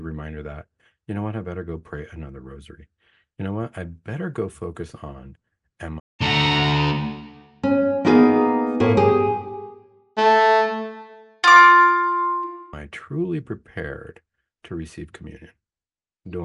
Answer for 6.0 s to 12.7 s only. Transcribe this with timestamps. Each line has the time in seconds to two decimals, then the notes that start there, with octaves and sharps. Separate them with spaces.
6.21 D3 A3 F#5 A#5
7.63 C#4
8.05 A#3 B3 D#4 E4 G#4 F5
8.80 A2 A3 A#3
8.97 G4 G#4
10.17 A3
11.44 F4 D6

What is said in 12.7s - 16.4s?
I truly prepared to receive communion? Do